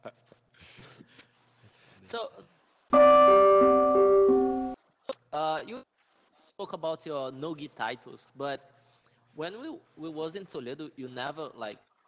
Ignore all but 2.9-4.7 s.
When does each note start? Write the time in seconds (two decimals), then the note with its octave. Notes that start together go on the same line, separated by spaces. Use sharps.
2.93 C4 D5 D6
3.28 G4
3.61 C4
3.95 G4
4.29 C4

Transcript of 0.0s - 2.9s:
So,